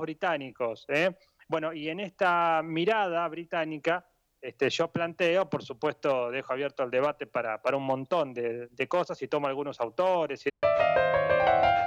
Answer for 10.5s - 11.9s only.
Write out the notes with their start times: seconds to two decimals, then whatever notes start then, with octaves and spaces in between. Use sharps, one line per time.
10.63 D5 E5
10.79 D#5 F5
10.96 C5
11.14 C#5
11.30 C5 D5
11.40 G5
11.47 E5 F#5
11.63 F5 G5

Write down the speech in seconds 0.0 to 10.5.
británicos. ¿eh? Bueno, y en esta mirada británica, este, yo planteo, por supuesto, dejo abierto el debate para, para un montón de cosas y tomo algunos autores y